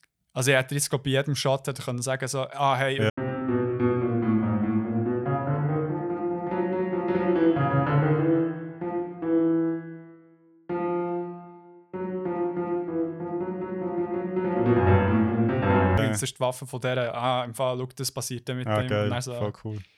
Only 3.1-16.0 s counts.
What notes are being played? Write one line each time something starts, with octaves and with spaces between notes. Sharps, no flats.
C3
B2
B2
A#2
A2
G#2
A2
A#2
B2
C#3
D3
D#3
F3
F3
F3
F3
F#3
F#3
F3
F#3
F3
E3
C#3
C#3
D3
D#3
E3
F3
E3
F3
F#3
F3
F3
E3
F3
F#3
F#3
F3
F3
F#3
F#3
F3
A#2
B2
F#2
G2
A2
A#2
C3
G2
F#2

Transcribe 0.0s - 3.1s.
also, er hätte jetzt bei jedem Shot hätte können sagen, so, ah, hey, Ja.